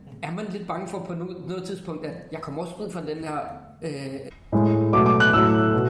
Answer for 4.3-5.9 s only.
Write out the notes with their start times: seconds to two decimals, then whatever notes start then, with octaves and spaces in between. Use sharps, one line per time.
4.52 A2 G#3
4.93 B2 F#3 A3 D6
5.06 D6
5.20 F#6
5.33 A2 F#3 A3 E6
5.73 B2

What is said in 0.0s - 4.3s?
Er man lidt bange for på noget, noget tidspunkt, at jeg kommer også ud fra den her, øh,